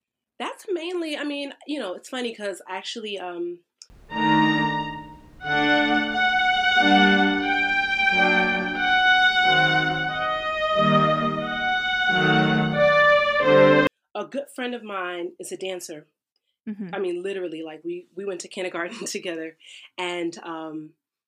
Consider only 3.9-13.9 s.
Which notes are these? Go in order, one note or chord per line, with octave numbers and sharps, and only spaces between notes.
D#3 A3 D4 A#5
D3 A3 D4 F#5
F#5
G3 A#3 D4
G5
F#3 A#3 D4
F#5
D#3 F#3 C4
D#5
D#3 G3 A#3
F#5
D#3 F#3 A3
D5
D3 G3 C4 C5